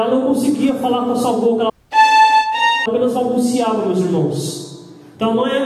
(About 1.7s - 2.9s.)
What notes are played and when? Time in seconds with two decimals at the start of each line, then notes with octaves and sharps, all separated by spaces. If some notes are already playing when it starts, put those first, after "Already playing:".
1.93 A5
2.53 A#5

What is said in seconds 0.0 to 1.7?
ela não conseguia falar com a sua boca, ela